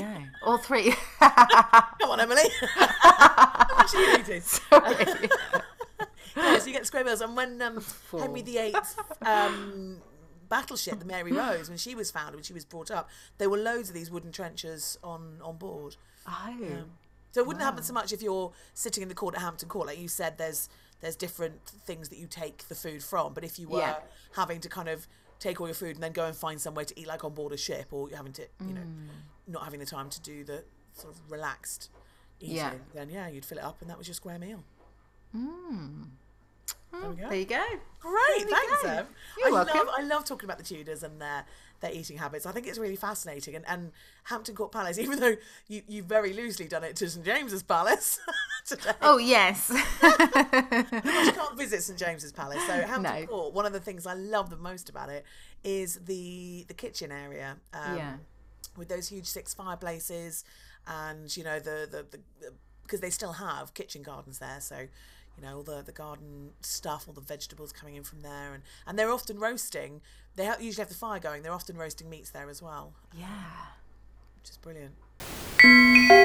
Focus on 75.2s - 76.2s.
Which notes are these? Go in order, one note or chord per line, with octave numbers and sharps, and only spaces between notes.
B3 B6 C#7
D#7
G4 F5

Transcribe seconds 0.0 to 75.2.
go. or three Come on, Emily. How much are you eating? yeah, so you get the square meals. And when um, Henry VIII um, battleship, the Mary Rose, when she was founded, when she was brought up, there were loads of these wooden trenchers on, on board. oh So it wouldn't happen so much if you're sitting in the court at Hampton Court. Like you said, there's there's different things that you take the food from. But if you were Yeah. having to kind of take all your food and then go and find somewhere to eat, like on board a ship, or you're having to, you know, Mm. not having the time to do the sort of relaxed eating, Yeah. then yeah, you'd fill it up and that was your square meal. There we go. there you go Great, thanks, go. Em. You're I welcome. love I love talking about the Tudors and their their eating habits. I think it's really fascinating. And, and Hampton Court Palace, even though you you very loosely done it to St James's Palace today, oh yes you can't visit St James's Palace. So Hampton No. Court, one of the things I love the most about it is the the kitchen area. Um, Yeah. With those huge six fireplaces, and you know the the, the because they still have kitchen gardens there, so you know all the the garden stuff, all the vegetables coming in from there, and and they're often roasting. They ha- usually have the fire going. They're often roasting meats there as well, yeah which is brilliant.